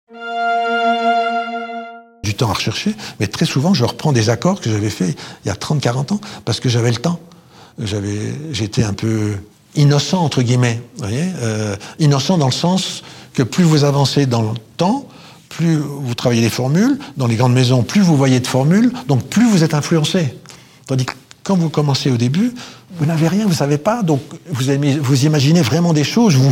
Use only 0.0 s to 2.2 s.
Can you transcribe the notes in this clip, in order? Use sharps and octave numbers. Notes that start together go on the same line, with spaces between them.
A#3 F5